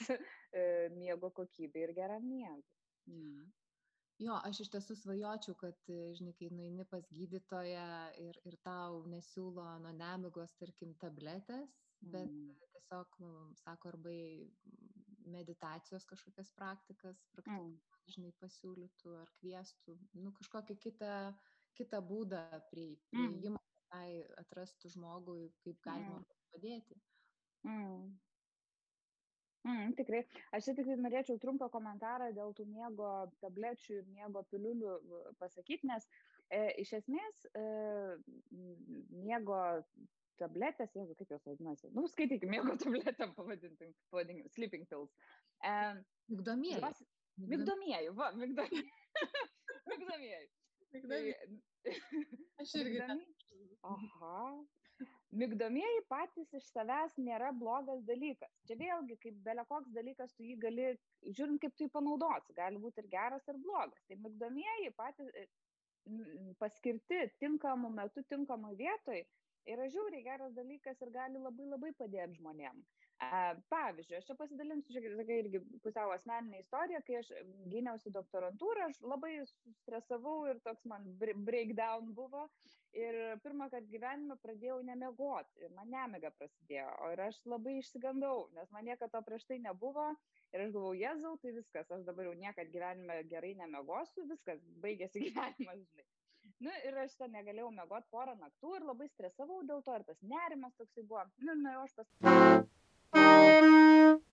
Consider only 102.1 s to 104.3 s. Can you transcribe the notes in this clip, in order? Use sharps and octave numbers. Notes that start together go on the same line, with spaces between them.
A2 F#3 C4
D#3 G3 D4 D#4
D#4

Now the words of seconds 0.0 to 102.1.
e, miego kokybė ir geram miegui. Mm. Jo, aš iš tiesų svajočiau, kad, žinai, kai nueini pas gydytoją ir, ir tau nesiūlo nuo nemigos, tarkim, tabletės, bet mm. tiesiog, sako, arba meditacijos kažkokias praktikas, praktikas, mm žinai, pasiūlytų ar kvieštų, nu, kažkokį kitą, kitą būdą prieimą, mm. tai atrastų žmogui, kaip galima mm. padėti. Mm. Mm, tikrai. Aš tik norėčiau trumpą komentarą dėl tų miego tablečių ir miego piliulių pasakyti, nes e, iš esmės e, miego tabletės, jeigu kaip jos vadinasi, nu, skaitykime, miego tabletėm pavadinkim, pavadinkim, sleeping pills. E, Migdomieji. Jos, Migdomieji, va, migdomieji. migdomieji. Migdomieji. Aš irgi. Migdomieji. Aha. Migdomieji patys iš savęs nėra blogas dalykas. Čia vėlgi, kaip beliekoks dalykas, tu jį gali, žiūrint, kaip tu jį panaudosi, gali būti ir geras, ir blogas. Tai migdomieji patys paskirti tinkamu metu, tinkamui vietoj yra žiauriai geras dalykas ir gali labai labai padėti žmonėm. Pavyzdžiui, aš čia pasidalinsiu, šiek tiek irgi pusiau asmeninė istorija, kai aš gyniausi doktorantūrą, aš labai stresavau ir toks man breakdown buvo. Ir pirmą kartą gyvenime pradėjau nemiegoti ir man nemiga prasidėjo. Ir aš labai išsigandau, nes man niekada to prieš tai nebuvo. Ir aš galvojau, Jėzau, tai viskas, aš dabar jau niekada gyvenime gerai nemiegosiu, viskas, baigėsi gyvenimas, žinai. Nu, ir aš ten negalėjau mėgoti porą naktų ir labai stresavau dėl to, ir tas nerimas toksai buvo. Nu, nu, aš pas